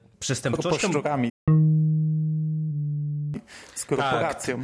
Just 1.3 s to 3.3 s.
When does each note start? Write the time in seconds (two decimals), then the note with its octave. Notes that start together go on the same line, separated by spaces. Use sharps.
1.48 D#3
2.71 D3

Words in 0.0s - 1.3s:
przestępczością.